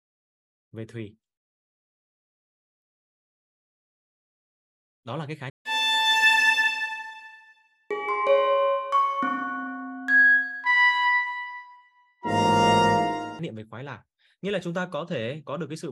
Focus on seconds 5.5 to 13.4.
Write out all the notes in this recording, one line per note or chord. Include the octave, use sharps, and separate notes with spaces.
A5
G#4
C6
C#5
C#6
C4
G#6
B5
A1 G#2 A#3 F4 F5 A#5